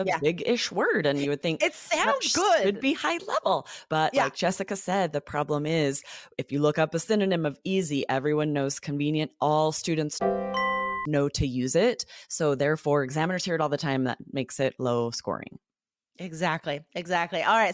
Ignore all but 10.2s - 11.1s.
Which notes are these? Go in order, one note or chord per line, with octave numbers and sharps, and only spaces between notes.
G3 C4 G4 B4 E5 F5
C6 B6